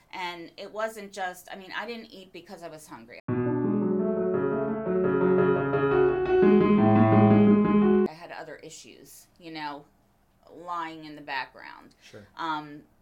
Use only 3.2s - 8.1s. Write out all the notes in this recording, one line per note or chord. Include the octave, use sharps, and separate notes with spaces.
B2
D4
G#3
F#3
A3
F#3
C#3
A3
A3
F#3
C#3
F#3
C#3
C#3
C#3
F#4
F#4
F#4
G#3
G#3
A2
A2
G#3
G#3
G#3
G#3
F#4